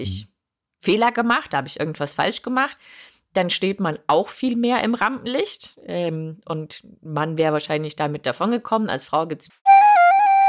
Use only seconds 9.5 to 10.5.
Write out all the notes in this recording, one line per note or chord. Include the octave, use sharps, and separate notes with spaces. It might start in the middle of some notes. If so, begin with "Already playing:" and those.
G5
G#5
F5
G5
G#5
G5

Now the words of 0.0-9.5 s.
ich mhm. Fehler gemacht, da habe ich irgendwas falsch gemacht. Dann steht man auch viel mehr im Rampenlicht. Ähm, und Mann wäre wahrscheinlich damit davongekommen. Als Frau gibt es